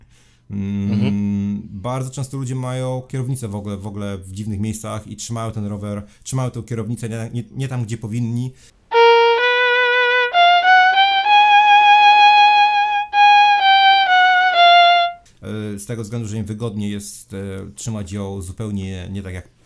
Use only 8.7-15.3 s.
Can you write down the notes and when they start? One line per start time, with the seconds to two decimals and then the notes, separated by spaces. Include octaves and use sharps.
8.93 A#4
9.40 B4
10.34 F5
10.65 F#5
10.96 G5
11.28 G#5
13.15 G#5
13.62 G5
14.09 F#5
14.56 F5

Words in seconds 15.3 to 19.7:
e, z tego względu, że im wygodniej jest e, trzymać ją zupełnie nie tak jak